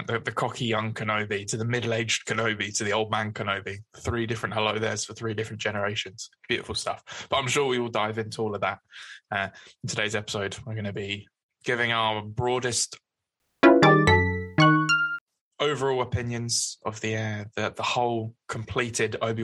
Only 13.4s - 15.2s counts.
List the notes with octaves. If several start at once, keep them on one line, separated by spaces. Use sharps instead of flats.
C#4 E4 F4 B4
D#3 G3 G#4 D6 A6
F#2 A4 B6
D#3 C#6 F#6
F6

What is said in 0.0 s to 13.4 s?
the, the cocky young Kenobi to the middle aged Kenobi to the old man Kenobi. Three different hello there's for three different generations. Beautiful stuff. But I'm sure we will dive into all of that. Uh, in today's episode, we're going to be giving our broadest